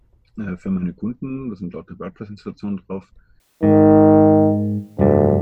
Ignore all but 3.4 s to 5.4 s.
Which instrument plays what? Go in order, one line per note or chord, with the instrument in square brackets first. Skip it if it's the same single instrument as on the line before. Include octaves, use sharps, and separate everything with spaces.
[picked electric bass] G#2 [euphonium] D#3
[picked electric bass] F1 G2 G3 [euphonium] D2